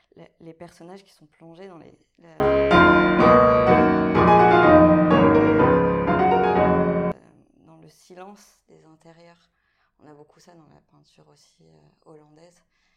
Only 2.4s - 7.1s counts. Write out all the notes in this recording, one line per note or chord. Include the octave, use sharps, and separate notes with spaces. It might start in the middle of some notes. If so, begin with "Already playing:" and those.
Already playing: C#2 C#3 G#3
F#1 F#2 D#3 F4 F5
C#2 B2 A#3
F#2 D#3 A#3 F#4 F#5
A#1 A#2 G#3 G#4 G#5
G#4 G#5
F#4 F#5
F4 F5
F#1 F2 D#3 D#4 D#5
G#1 G#2 F#3 A#3 C#4 C#5
A#4
A#4
A#4
C#2 C#3 F3 B3 B4
F#2 C#3 F#3 F4 F5
F#4 F#5
A#4 A#5
G#4 G#5
F#1 F2 C#3 G#3 F#4 F#5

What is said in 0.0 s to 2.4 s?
les, personnages qui sont plongés dans, les,